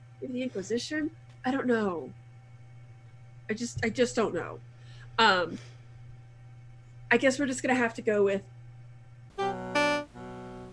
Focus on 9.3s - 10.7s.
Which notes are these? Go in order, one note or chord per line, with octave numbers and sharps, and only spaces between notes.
B2 F#3 G4
D4
B2 F#3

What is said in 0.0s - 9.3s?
the Inquisition. I don't know. I just I just don't know. Um, I guess we're just gonna have to go with